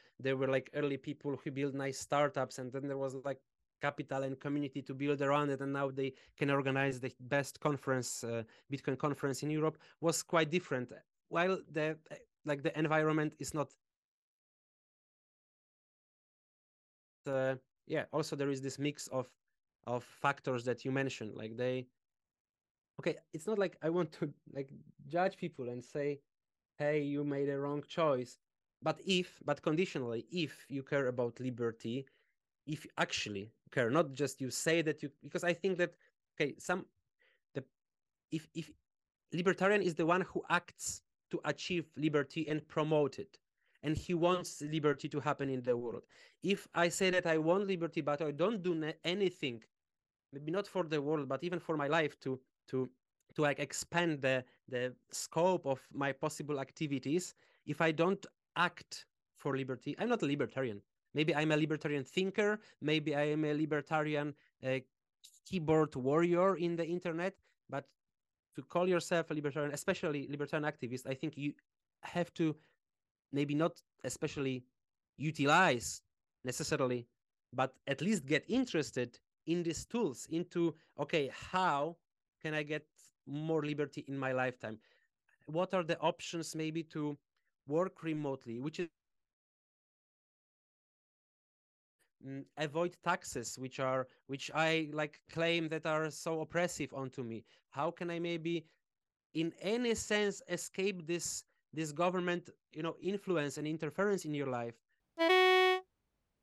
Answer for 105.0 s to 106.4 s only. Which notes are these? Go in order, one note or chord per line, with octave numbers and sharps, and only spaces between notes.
E4
F#4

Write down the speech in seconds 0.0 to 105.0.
there were like early people who built nice startups and then there was like capital and community to build around it and now they can organize the best conference uh, bitcoin conference in europe was quite different. While the like the environment is not Uh, yeah also there is this mix of of factors that you mentioned like they okay it's not like i want to like judge people and say hey you made a wrong choice. But if but conditionally if you care about liberty if you actually care not just you say that you because i think that okay some the if if libertarian is the one who acts to achieve liberty and promote it and he wants liberty to happen in the world. If I say that I want liberty, but I don't do anything, maybe not for the world, but even for my life to to to like expand the the scope of my possible activities, if I don't act for liberty, I'm not a libertarian. Maybe I'm a libertarian thinker. Maybe I am a libertarian uh, keyboard warrior in the internet. But to call yourself a libertarian, especially libertarian activist, I think you have to maybe not especially utilize necessarily, but at least get interested in these tools into okay, how can I get more liberty in my lifetime? What are the options maybe to work remotely, which is mm, avoid taxes which are which i like claim that are so oppressive onto me how can i maybe in any sense escape this this government you know influence and interference in your life